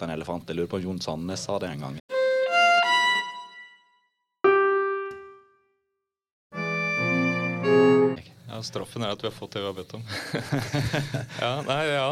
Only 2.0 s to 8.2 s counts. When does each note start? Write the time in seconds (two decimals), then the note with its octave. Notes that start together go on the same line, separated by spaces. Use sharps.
2.11 C5
2.50 F5
2.86 B5
4.44 G4
6.54 E3 G#3 D5
6.96 A#2 F3 C4
7.63 C3 G#4 C#5